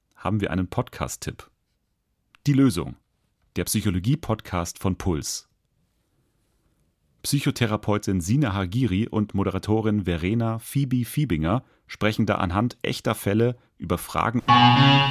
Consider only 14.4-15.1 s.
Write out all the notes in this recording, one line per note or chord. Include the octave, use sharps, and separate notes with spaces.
B2 G#5 C#6
C#3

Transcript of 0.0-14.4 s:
haben wir einen Podcast-Tipp. Die Lösung. Der Psychologie-Podcast von Puls. Psychotherapeutin Sina Hagiri und Moderatorin Verena Phoebe Fiebinger sprechen da anhand echter Fälle über Fragen